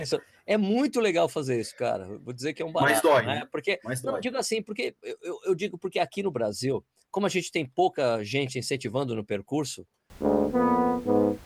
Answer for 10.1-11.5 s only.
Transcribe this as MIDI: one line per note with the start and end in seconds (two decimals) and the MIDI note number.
10.22 10.46 38
10.22 10.46 44
10.52 10.97 41
10.52 10.97 58
10.52 10.97 59
11.06 11.29 44
11.06 11.29 59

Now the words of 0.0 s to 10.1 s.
isso. É muito legal fazer isso, cara. Vou dizer que é um barato. Mais dói, né? Porque, Mais não, dói. digo assim, porque eu, eu digo porque aqui no Brasil, como a gente tem pouca gente incentivando no percurso,